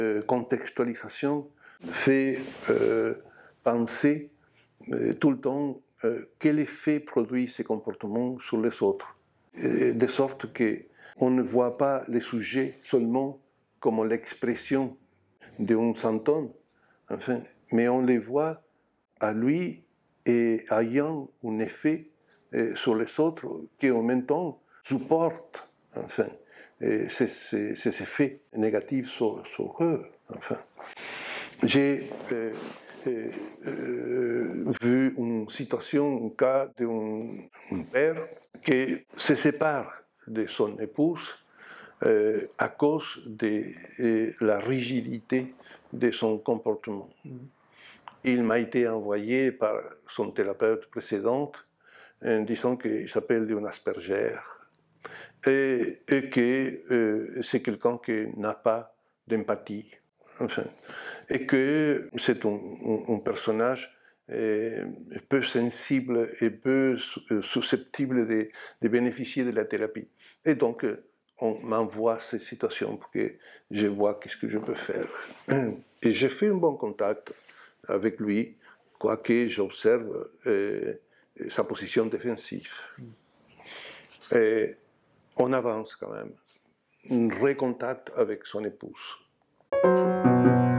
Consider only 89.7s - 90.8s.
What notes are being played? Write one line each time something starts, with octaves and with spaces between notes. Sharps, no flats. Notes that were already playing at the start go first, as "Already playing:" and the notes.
C#5
F#3 C5
F#3
B2
B2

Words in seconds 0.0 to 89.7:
contextualisations fait penser tout le temps quel effet produit ces comportements sur les autres. De sorte qu'on ne voit pas les sujets seulement comme l'expression d'un symptôme, enfin, mais on les voit à lui et ayant un effet euh, sur les autres qui en même temps supportent enfin, ces, effets négatifs sur, eux. Enfin. J'ai euh, euh, vu une situation, un cas d'un père qui se sépare de son épouse euh, à cause de euh, la rigidité de son comportement. Il m'a été envoyé par son thérapeute précédent en disant qu'il s'appelle un Asperger et, que c'est quelqu'un qui n'a pas d'empathie. Enfin, et que c'est un, personnage euh, peu sensible et peu euh, susceptible de, bénéficier de la thérapie. Et donc, euh, on m'envoie ces situations pour que je vois qu'est-ce que je peux faire. Et j'ai fait un bon contact avec lui, quoique j'observe sa position défensive. Et on avance quand même. Un recontact avec son épouse.